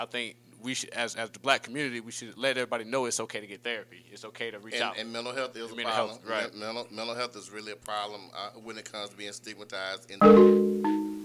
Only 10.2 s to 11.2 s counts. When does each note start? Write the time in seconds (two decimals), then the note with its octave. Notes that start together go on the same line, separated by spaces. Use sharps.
10.21 G#3 D4 A4 A#4
10.37 F#4
10.84 D#4